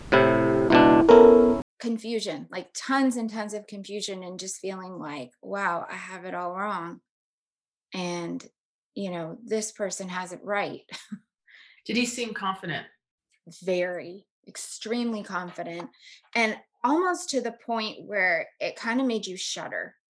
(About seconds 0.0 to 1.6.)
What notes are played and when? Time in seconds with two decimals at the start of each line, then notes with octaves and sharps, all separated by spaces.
0.12 A2 C3 E4
0.70 C#2 B2 D4 E4
1.09 B3 C#4 E4 A4 A#4